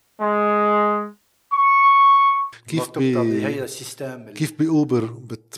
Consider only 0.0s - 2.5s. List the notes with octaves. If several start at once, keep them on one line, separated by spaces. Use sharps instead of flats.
G#3
C#6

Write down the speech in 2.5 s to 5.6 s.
كيف بي كيف بأوبر بت